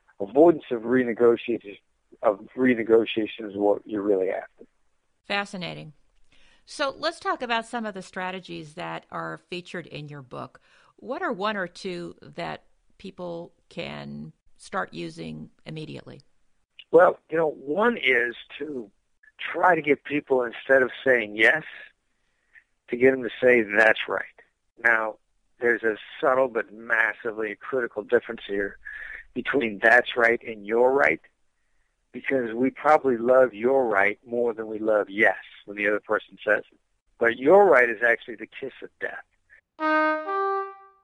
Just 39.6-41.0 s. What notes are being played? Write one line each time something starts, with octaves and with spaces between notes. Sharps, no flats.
D#4
G4